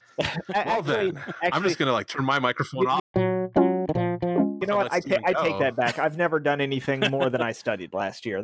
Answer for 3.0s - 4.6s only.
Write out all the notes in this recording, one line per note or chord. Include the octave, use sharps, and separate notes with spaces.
A#2 F#3
F#3 G#3 C#4 F4
D#3
A#2 F3
F3
G#3 C#4 F4